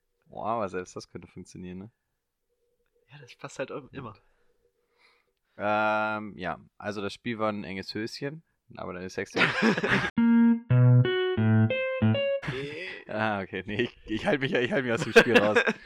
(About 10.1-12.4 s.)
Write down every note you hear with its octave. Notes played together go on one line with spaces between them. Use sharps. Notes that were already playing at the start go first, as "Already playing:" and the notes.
A#3
B2
F#4
A2
C5
A2
C#5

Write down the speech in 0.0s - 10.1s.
Wow, aber selbst das könnte funktionieren, ne? Ja, das passt halt immer. Ähm, ja, also das Spiel war ein enges Höschen, aber deine Sextape.